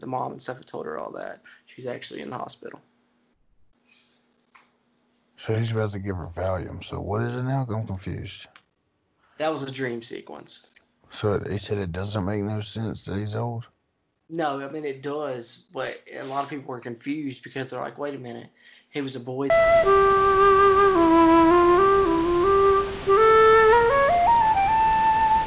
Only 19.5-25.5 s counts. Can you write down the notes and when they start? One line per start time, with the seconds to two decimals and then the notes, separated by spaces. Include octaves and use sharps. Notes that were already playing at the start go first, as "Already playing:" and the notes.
Already playing: E5
19.85 G4
20.95 E4
21.51 F4
21.78 G4
22.06 E4
22.25 F4
22.44 G4
23.07 G4
23.17 A4
23.72 A#4
23.90 C#5
24.09 F5
24.27 A#5
24.41 A5
24.55 G5
24.68 A5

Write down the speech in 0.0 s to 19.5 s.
the mom and stuff had told her all that she's actually in the hospital. So he's about to give her Valium. So what is it now? I'm confused. That was a dream sequence. So they said it doesn't make no sense that he's old. No, I mean it does, but a lot of people are confused because they're like, "Wait a minute, he was a boy